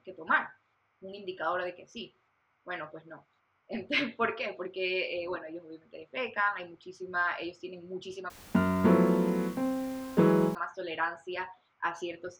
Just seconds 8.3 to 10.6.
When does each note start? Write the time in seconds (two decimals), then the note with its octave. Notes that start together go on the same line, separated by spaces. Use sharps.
8.55 F#2 F6
8.84 F3 F#3 A3 B3 E4
9.57 C4
10.17 E3 F#3 G#3